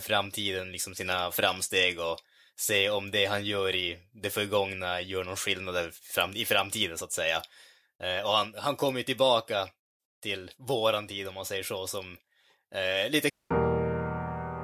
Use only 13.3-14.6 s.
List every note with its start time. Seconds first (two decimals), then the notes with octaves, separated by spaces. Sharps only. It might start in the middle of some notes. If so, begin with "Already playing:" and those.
13.50 E2 B2 G3 A#3 A#4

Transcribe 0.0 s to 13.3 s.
framtiden, liksom sina framsteg och se om det han gör i det förgångna gör någon skillnad i framtiden så att säga. Eh, och han, han kommer ju tillbaka till våran tid om man säger så som eh, lite